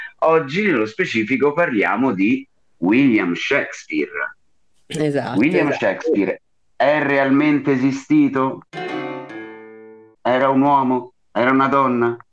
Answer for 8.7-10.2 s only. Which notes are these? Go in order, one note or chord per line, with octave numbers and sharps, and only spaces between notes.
F3 G3 A3 F#4
C#3 C4 D4 D#4 F#4
A2